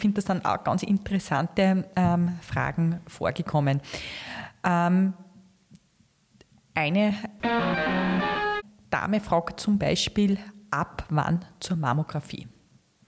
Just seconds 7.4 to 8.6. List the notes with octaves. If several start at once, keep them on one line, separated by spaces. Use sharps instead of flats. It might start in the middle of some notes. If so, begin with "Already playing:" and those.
A#3
F3 C#4
D#5 G5
F#3 C4
G#4 D5
G#4